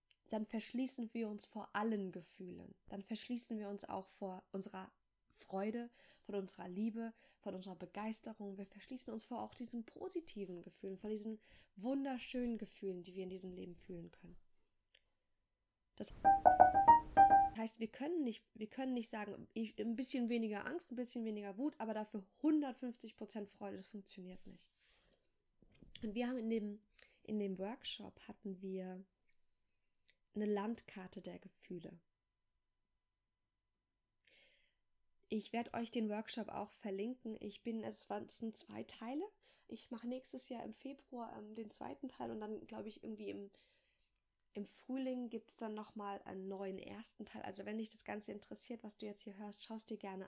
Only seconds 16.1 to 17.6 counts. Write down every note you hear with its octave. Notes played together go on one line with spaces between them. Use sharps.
G5
F#5
F#5
G5
A#5
G5
G5